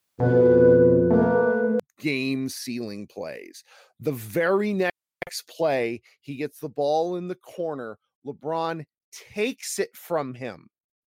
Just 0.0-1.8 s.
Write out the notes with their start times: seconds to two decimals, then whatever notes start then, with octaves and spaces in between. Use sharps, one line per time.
0.20 F2 B2 B4
1.11 A3 A#3 B4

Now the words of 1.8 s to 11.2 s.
game sealing plays. The very next play, he gets the ball in the corner. LeBron takes it from him.